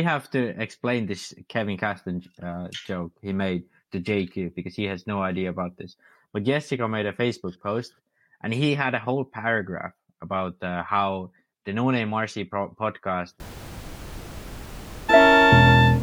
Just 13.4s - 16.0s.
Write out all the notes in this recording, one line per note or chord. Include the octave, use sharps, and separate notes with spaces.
C#4 E4 A#4 E5 A5
E1